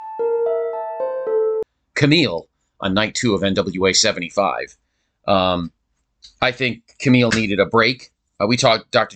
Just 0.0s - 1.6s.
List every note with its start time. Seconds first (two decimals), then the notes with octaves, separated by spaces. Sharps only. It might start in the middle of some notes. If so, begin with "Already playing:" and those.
Already playing: A5
0.19 A#4
0.46 E5
0.73 A5
1.00 C5
1.27 A4